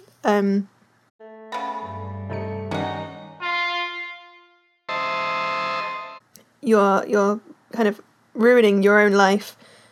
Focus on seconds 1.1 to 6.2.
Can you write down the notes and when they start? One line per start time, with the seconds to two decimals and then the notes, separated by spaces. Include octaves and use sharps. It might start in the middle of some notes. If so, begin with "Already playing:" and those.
1.20 A3
1.52 C#3 B3 A6
1.83 G2
2.30 C3 A3 D#4 C#7
2.71 D#3 G3 C#4 D#4 F#5
3.40 F4
4.89 C5 D#5 E5 A5 C6